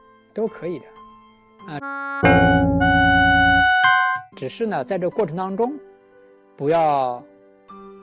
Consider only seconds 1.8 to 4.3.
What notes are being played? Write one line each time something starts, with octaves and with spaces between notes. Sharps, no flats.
C#4
A1 F2 C#4 F#5
F#5
C6 G6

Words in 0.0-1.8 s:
都可以的啊。